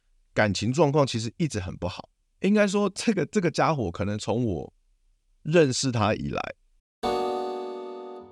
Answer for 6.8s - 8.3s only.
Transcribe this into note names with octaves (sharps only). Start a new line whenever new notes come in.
G#3 A#3 B3 D4 F#4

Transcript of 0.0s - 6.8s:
感情状况其实一直很不好。应该说，这个这个家伙可能从我认识他以来，